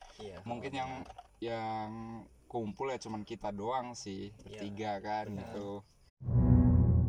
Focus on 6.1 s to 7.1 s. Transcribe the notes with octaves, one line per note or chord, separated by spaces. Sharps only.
F1 B1 E2 A#2 F#3